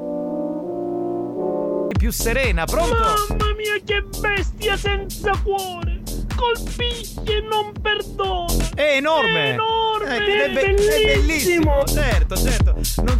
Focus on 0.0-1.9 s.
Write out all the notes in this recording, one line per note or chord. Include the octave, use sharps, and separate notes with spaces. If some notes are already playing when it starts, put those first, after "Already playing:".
Already playing: F3 B3 D4
D#4
B2 F#3 D4 F4
F3 G#3 D4 F#4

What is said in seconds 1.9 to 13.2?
più serena. Pronto? Mamma mia, che bestia senza cuore! Colpisce e non perdona! È enorme! È enorme! Eh, è, be- è bellissimo, certo, certo. Non